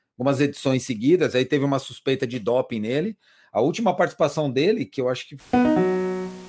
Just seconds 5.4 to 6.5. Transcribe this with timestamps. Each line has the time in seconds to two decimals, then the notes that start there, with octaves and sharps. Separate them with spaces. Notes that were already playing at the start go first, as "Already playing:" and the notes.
5.53 B3
5.65 D#4
5.76 F#3